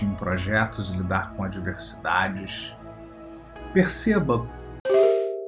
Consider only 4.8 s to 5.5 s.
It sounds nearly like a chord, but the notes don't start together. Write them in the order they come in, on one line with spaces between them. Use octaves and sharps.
C5 G4 E5 G#4 A#4